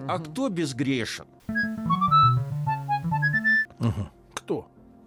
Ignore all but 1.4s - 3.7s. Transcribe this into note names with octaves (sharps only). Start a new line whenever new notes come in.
A3
G#6
A3
A3
E3
C#6
F#3
D6
D3 E6
B2
C#3
D3
C#3 A5
G#5
E3
D3 A5
G#6
A3 A6
A6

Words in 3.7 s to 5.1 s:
Угу. Кто?